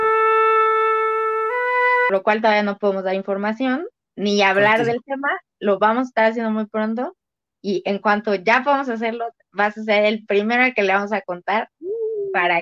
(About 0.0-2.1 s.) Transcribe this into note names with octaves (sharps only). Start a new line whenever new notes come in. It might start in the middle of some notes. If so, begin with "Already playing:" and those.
Already playing: A4
B4